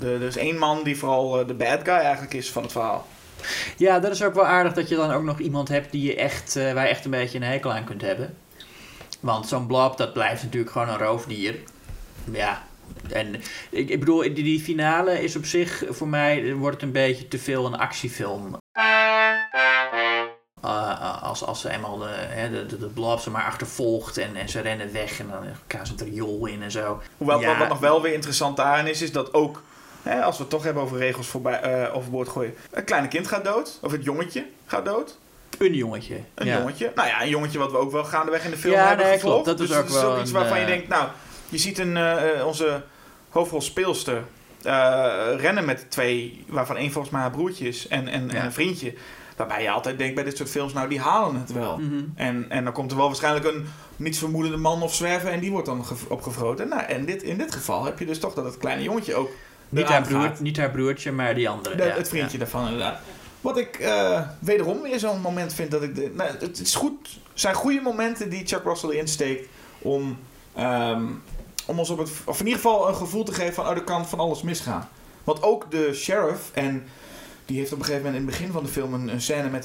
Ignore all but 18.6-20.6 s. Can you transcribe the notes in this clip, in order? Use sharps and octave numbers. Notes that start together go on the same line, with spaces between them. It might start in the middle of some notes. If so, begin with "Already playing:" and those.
A3 G5
A5
C3 G5
A#2 D5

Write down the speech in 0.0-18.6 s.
De, is één man die vooral de bad guy eigenlijk is van het verhaal. ja, dat is ook wel aardig dat je dan ook nog iemand hebt die je echt, waar je echt een beetje een hekel aan kunt hebben. Want zo'n blob, dat blijft natuurlijk gewoon een roofdier. Ja, en ik, ik bedoel, die, die finale is op zich, voor mij wordt het een beetje te veel een actiefilm.